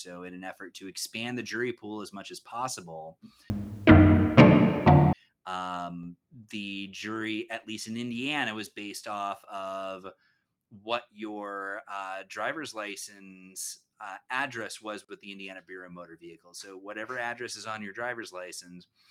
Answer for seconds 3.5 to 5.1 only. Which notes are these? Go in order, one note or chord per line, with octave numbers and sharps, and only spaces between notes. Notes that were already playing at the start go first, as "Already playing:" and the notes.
Already playing: G#2
F#2 D#3 G3 A#3 D#4
C3 D#3 F#3 A3 D4
F2 D3 F#3